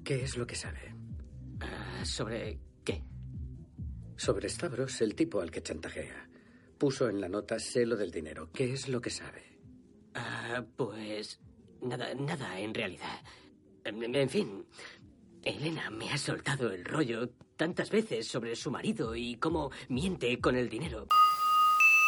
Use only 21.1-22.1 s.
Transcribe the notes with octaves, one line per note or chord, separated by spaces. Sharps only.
D#6
E7